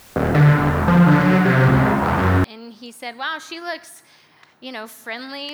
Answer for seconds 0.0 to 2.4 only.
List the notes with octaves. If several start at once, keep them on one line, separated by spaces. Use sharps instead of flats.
D#1
D3
E1
F3
D3
F#3
C3
C#2
E2
F#2